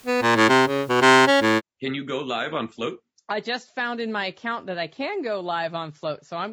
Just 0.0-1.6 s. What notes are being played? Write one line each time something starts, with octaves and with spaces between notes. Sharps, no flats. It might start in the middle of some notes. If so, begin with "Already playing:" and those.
B3
A#2
A2
C3
C#3
B2
C3
C#4
A2